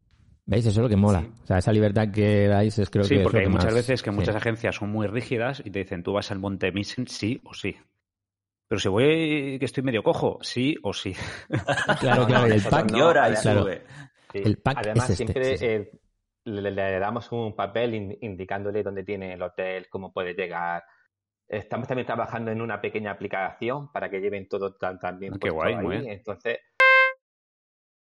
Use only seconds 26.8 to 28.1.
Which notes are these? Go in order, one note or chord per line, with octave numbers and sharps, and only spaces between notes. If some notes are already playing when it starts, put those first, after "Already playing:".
Already playing: C5